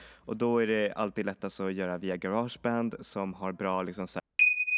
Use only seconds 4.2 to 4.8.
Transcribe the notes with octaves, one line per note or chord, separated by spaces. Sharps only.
D#7